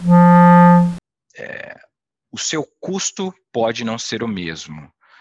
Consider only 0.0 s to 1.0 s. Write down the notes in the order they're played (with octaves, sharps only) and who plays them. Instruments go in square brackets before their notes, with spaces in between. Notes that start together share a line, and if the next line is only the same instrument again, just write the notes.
[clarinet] F3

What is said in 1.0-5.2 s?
é, o seu custo pode não ser o mesmo,